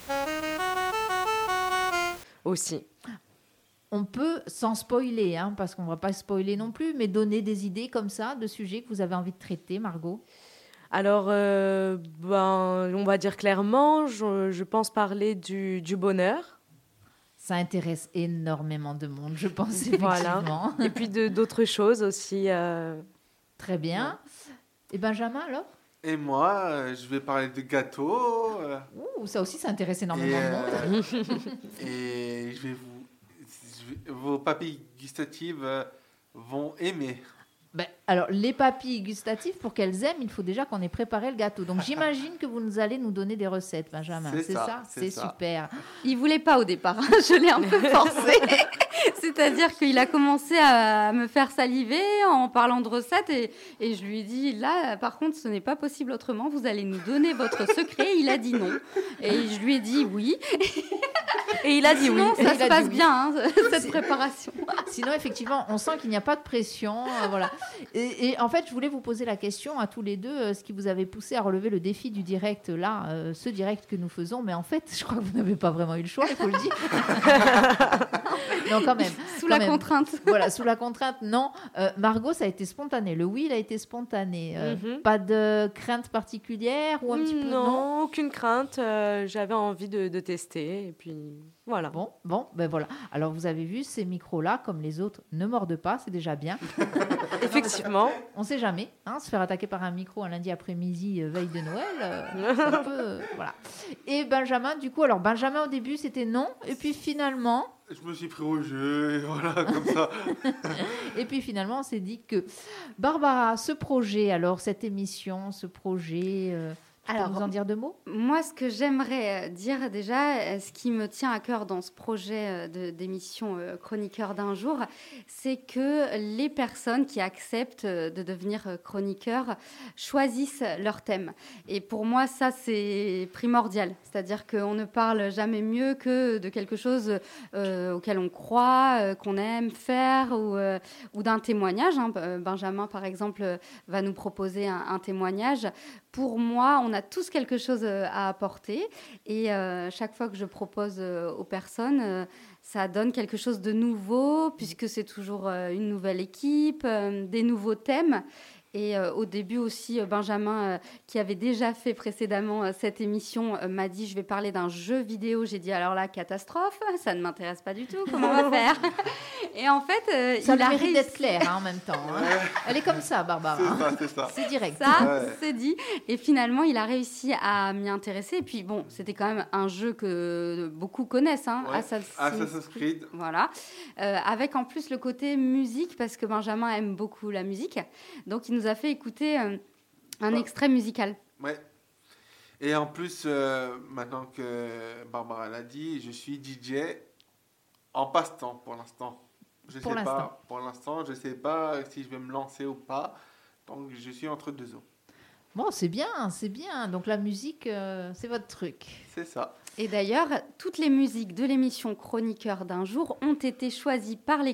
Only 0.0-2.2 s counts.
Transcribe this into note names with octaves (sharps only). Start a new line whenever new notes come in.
C#4
D#4
D#4
F#4
F#4
A4
F#4
A4
F#4
F#4
F4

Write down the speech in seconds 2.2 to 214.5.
aussi. On peut, sans spoiler, hein, parce qu'on ne va pas spoiler non plus, mais donner des idées comme ça, de sujets que vous avez envie de traiter, Margot? Alors, euh, ben, on va dire clairement, je, je pense parler du, du bonheur Ça intéresse énormément de monde, je pense, Voilà. effectivement. et puis d'autres choses aussi. euh, Très bien. Et Benjamin, alors? Et moi, euh, je vais parler de gâteaux. euh, Ouh, ça aussi, ça intéresse énormément de monde. euh, et je vais vous. je vais- vos papilles gustatives vont aimer. Ben, alors, les papilles gustatives, pour qu'elles aiment, il faut déjà qu'on ait préparé le gâteau. Donc, j'imagine que vous nous allez nous donner des recettes, Benjamin. C'est ça, ça c'est super. Il voulait pas au départ, hein. je l'ai un peu forcé. C'est-à-dire qu'il a commencé à me faire saliver en parlant de recettes et, et je lui ai dit là, par contre, ce n'est pas possible autrement. Vous allez nous donner votre secret. Il a dit non et je lui ai dit oui. Et il a dit oui. Sinon, ça se passe bien hein, cette préparation. Sinon, effectivement, on sent qu'il n'y a pas de pression. euh, voilà. Et, et en fait, je voulais vous poser la question à tous les deux, euh, ce qui vous avait poussé à relever le défi du direct, là, euh, ce direct que nous faisons. Mais en fait, je crois que vous n'avez pas vraiment eu le choix, il faut le dire. non, quand même. Sous quand la même. contrainte. Voilà, sous la contrainte, non. Euh, Margot, ça a été spontané. Le oui, il a été spontané. Euh, Mhm. Pas de crainte particulière ou un petit peu non, aucune crainte. euh, J'avais envie de, de tester et puis voilà. Bon, bon, ben voilà. Alors vous avez vu, ces micros-là, comme les autres, ne mordent pas, c'est déjà bien. Effectivement. On sait jamais, hein, se faire attaquer par un micro un lundi après-midi, euh, veille de Noël, euh, ça peut, euh, voilà. Et Benjamin, du coup, alors Benjamin au début c'était non, et puis finalement, Je me suis pris au jeu, et voilà, comme ça. et puis finalement on s'est dit que Barbara, ce projet, alors cette émission, ce projet, euh, Alors, nous en dire deux mots? Moi, ce que j'aimerais euh, dire déjà, euh, ce qui me tient à cœur dans ce projet euh, d'émission Chroniqueur d'un jour, c'est que les personnes qui acceptent de devenir chroniqueurs choisissent leur thème. Et pour moi, ça, c'est primordial. C'est-à-dire qu'on ne parle jamais mieux que de quelque chose auquel on croit, qu'on aime faire, ou, ou d'un témoignage. Hein. Benjamin, par exemple, va nous proposer un, un témoignage. Pour moi, on a tous quelque chose euh, à apporter. Et euh, chaque fois que je propose euh, aux personnes, ça donne quelque chose de nouveau, puisque c'est toujours une nouvelle équipe, des nouveaux thèmes. Et euh, au début aussi, euh, Benjamin, euh, qui avait déjà fait précédemment cette émission, m'a dit je vais parler d'un jeu vidéo. J'ai dit alors là, catastrophe, ça ne m'intéresse pas du tout. Comment on va faire Et en fait, ça il a mérite d'être clair hein, en même temps. Hein. Elle est comme ça, Barbara. C'est ça, c'est direct. Ça, c'est dit. Et finalement, il a réussi à m'y intéresser. Et puis bon, c'était quand même un jeu que beaucoup connaissent, hein, Assassin's, Creed. Voilà, avec en plus le côté musique parce que Benjamin aime beaucoup la musique, donc il nous a fait écouter euh, un extrait musical. Ouais. Et en plus, euh, maintenant que Barbara l'a dit, je suis DJ en passe-temps pour l'instant. Je pour sais pas. Pour l'instant, je sais pas si je vais me lancer ou pas. Donc, je suis entre deux eaux. Bon, c'est bien, c'est bien. Donc la musique, euh, c'est votre truc. C'est ça. Et d'ailleurs, toutes les musiques de l'émission Chroniqueur d'un jour ont été choisies par les